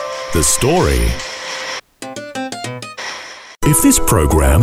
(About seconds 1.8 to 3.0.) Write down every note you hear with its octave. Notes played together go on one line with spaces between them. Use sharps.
C3
D4
C4
F5
B2
D#5